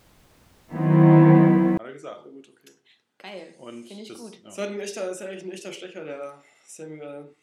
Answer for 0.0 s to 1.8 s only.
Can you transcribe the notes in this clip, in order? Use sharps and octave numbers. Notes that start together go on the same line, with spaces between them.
D#3 F#3 B3 C4 E4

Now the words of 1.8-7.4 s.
hat er gesagt. Ja, gut, okay. Geil. Finde ich das, gut. Ja. Das ist halt ein echter, ist ja eigentlich ein echter Stecher, der Samuel.